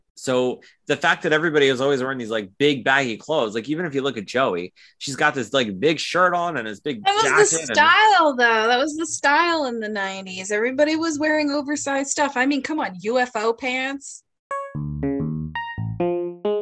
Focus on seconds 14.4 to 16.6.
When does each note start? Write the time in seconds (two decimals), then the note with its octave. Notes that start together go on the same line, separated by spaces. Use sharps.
14.51 C#5
14.75 D2
15.03 C#3
15.20 D#2
15.55 A#5
15.78 A1
16.00 F3
16.45 G#3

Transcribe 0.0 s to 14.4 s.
So the fact that everybody is always wearing these like big baggy clothes, like even if you look at Joey, she's got this like big shirt on and this big That was jacket. the and- style, though. That was the style in the '90s. Everybody was wearing oversized stuff. I mean, come on, UFO pants,